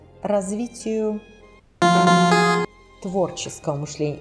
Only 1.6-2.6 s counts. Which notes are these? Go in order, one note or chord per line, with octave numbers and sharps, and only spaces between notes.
F3 F4
F#3
F3 F4
G#4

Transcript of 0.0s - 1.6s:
развитию